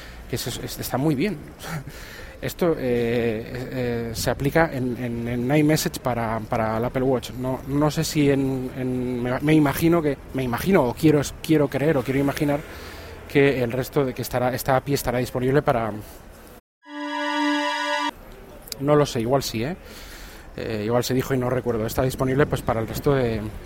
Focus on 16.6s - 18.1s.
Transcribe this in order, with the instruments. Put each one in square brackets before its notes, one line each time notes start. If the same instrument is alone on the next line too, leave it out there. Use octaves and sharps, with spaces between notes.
[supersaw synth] D4 A#5 B5 G#6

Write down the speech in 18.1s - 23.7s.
no lo sé, igual sí, ¿eh? Eh, igual se dijo y no recuerdo, está disponible pues para el resto de,